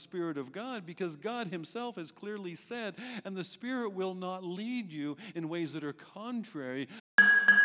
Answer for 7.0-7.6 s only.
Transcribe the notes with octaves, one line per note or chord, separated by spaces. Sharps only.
G#6
G#6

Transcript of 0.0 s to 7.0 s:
Spirit of God because God Himself has clearly said, and the Spirit will not lead you in ways that are contrary